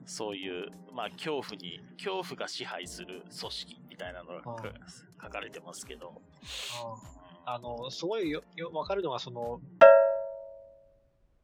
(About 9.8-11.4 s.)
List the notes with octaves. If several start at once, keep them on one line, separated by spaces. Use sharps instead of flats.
B4 C#5 D5 E5 A#5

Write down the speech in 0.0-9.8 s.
うんそういう、まあ、恐怖に、恐怖が支配する組織みたいなのがうん書かれてますけど。あの、すごいよ、よ、わかるのが、その、